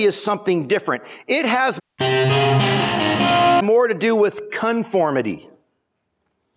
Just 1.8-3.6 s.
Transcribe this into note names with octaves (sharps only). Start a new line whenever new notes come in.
C3 G4
C3 G#4
G#3 G4
F4
A#2
D#4
C#4 F4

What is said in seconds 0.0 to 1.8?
is something different. It has